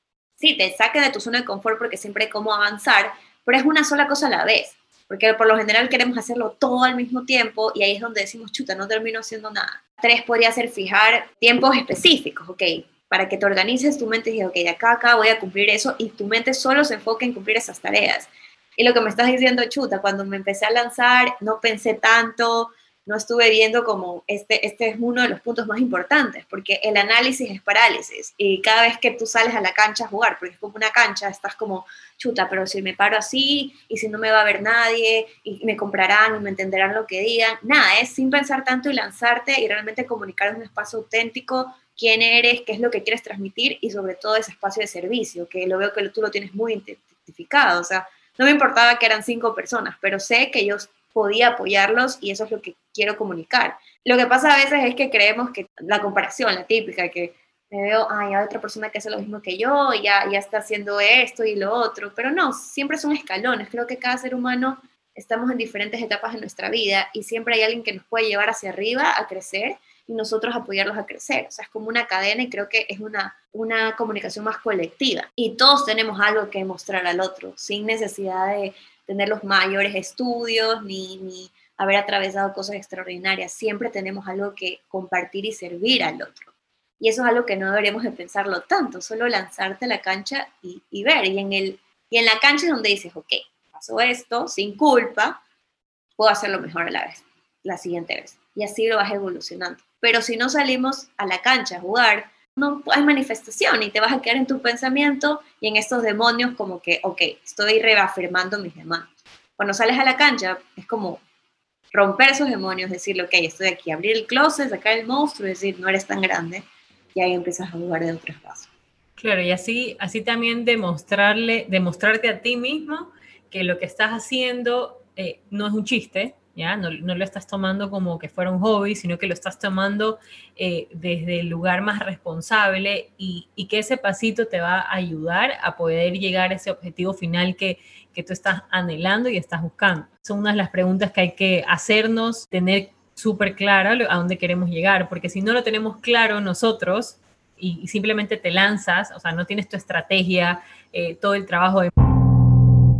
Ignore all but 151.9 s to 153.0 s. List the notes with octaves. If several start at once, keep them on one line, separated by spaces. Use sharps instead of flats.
E1 B1 C4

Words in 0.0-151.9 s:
sí, te saquen de tu zona de confort porque siempre hay cómo avanzar, pero es una sola cosa a la vez porque por lo general queremos hacerlo todo al mismo tiempo y ahí es donde decimos, chuta, no termino haciendo nada. Tres podría ser fijar tiempos específicos, ok, para que te organices tu mente y digas, ok, de acá acá voy a cumplir eso y tu mente solo se enfoque en cumplir esas tareas. Y lo que me estás diciendo, chuta, cuando me empecé a lanzar, no pensé tanto, no estuve viendo como este, este es uno de los puntos más importantes, porque el análisis es parálisis y cada vez que tú sales a la cancha a jugar, porque es como una cancha, estás como, chuta, pero si me paro así y si no me va a ver nadie y me comprarán y me entenderán lo que digan, nada, es sin pensar tanto y lanzarte y realmente comunicar un espacio auténtico quién eres, qué es lo que quieres transmitir y sobre todo ese espacio de servicio, que lo veo que tú lo tienes muy identificado, o sea, no me importaba que eran cinco personas, pero sé que yo podía apoyarlos y eso es lo que quiero comunicar. Lo que pasa a veces es que creemos que la comparación, la típica, que me veo, ay, hay otra persona que hace lo mismo que yo, ya, ya está haciendo esto y lo otro, pero no, siempre son escalones. Creo que cada ser humano estamos en diferentes etapas de nuestra vida y siempre hay alguien que nos puede llevar hacia arriba a crecer y nosotros apoyarlos a crecer. O sea, es como una cadena y creo que es una, una comunicación más colectiva. Y todos tenemos algo que mostrar al otro, sin necesidad de tener los mayores estudios ni, ni haber atravesado cosas extraordinarias. Siempre tenemos algo que compartir y servir al otro. Y eso es algo que no deberíamos de pensarlo tanto, solo lanzarte a la cancha y, y ver. Y en, el, y en la cancha es donde dices, ok, pasó esto, sin culpa, puedo hacerlo mejor a la vez, la siguiente vez. Y así lo vas evolucionando. Pero si no salimos a la cancha a jugar, no hay manifestación y te vas a quedar en tu pensamiento y en estos demonios como que, ok, estoy reafirmando mis demonios. Cuando sales a la cancha es como romper esos demonios, decirle, ok, estoy aquí, abrir el closet, sacar el monstruo decir, no eres tan grande, y ahí empiezas a jugar de otros pasos. Claro, y así, así también demostrarle, demostrarte a ti mismo que lo que estás haciendo eh, no es un chiste, ¿ya? No, lo estás tomando como que fuera un hobby, sino que lo estás tomando eh, desde el lugar más responsable y, que ese pasito te va a ayudar a poder llegar a ese objetivo final que, que tú estás anhelando y estás buscando. Son unas de las preguntas que hay que hacernos, tener súper clara a dónde queremos llegar, porque si no lo tenemos claro nosotros, y, simplemente te lanzas, o sea, no tienes tu estrategia, eh, todo el trabajo de